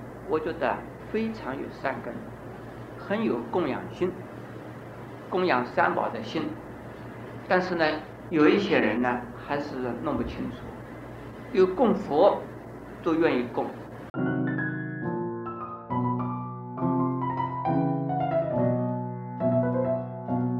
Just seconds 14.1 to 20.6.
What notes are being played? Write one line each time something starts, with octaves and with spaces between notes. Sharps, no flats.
C3 D#3 F#3 F6
F#6
A6
G#6
A#2 F3
E6
D#6
B2 F#3 B5
B5
D6
C3 F3 D6
C6
B5
A#5
B5
C#3 E3 G5
F#5
F5
E5
D#5
B2 D5
F#3 D#5
B2 F#3 E5
E5
B4
C5
E5
B2 F#3 F5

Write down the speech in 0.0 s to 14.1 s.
我觉得非常有善根。很有供养心，供养三宝的心，但是呢，有一些人呢还是弄不清楚。有供佛都愿意供，